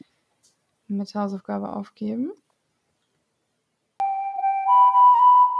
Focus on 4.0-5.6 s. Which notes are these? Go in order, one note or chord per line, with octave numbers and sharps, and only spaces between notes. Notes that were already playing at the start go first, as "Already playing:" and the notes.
Already playing: G5
F#5
G5
B5
B5
A#5
B5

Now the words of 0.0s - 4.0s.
Mit Hausaufgabe aufgeben.